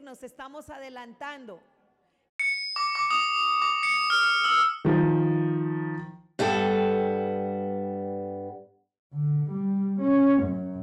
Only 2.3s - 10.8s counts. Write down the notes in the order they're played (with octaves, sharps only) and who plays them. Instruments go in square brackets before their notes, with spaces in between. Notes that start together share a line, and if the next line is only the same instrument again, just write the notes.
[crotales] C#7
D6
D6
D#6
D6
C#7
F6
E6
[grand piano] D#3 F3
[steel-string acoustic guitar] G2 G3 B3 A4
[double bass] D3
G3
C#4
F#2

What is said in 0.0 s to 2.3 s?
Nos estamos adelantando.